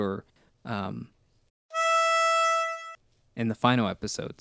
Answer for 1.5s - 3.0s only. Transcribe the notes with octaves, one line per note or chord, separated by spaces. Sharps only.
E5